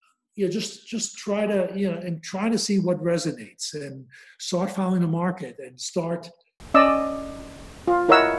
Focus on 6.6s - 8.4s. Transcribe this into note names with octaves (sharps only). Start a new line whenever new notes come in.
C#4 D5 D#5 E6
F4
E4 A#4 C#5 D#5 F#5 E6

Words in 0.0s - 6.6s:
You know, just just try to you know, and try to see what resonates, and start following the market, and start